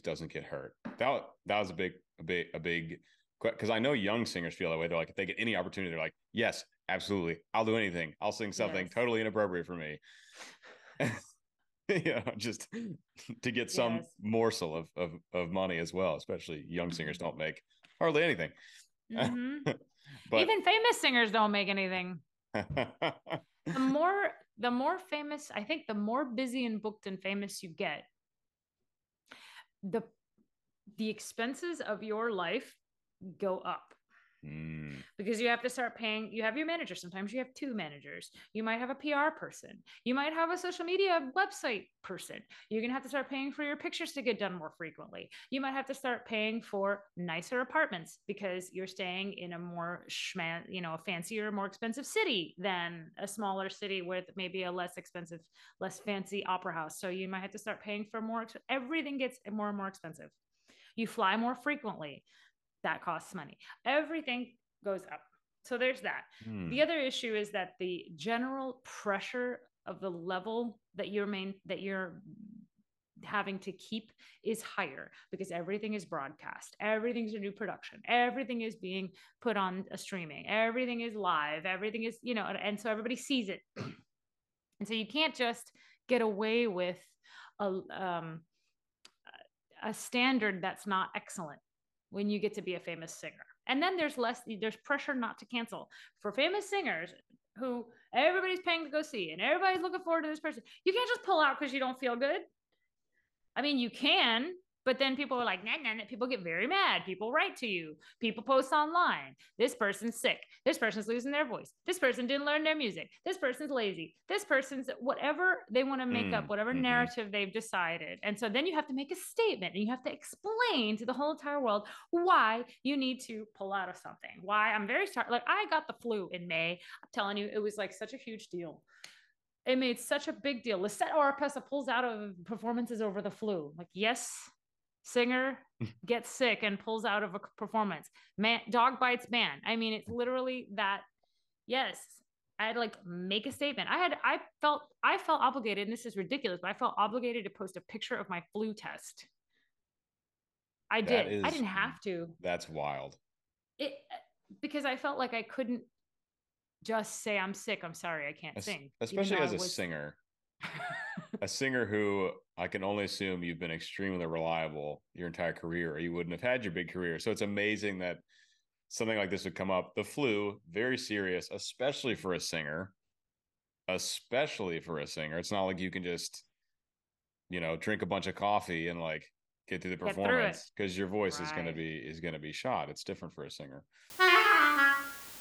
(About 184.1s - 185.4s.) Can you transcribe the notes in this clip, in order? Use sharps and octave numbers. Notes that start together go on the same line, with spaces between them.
F#4
F4
A4
G#4
E4
D4
C#4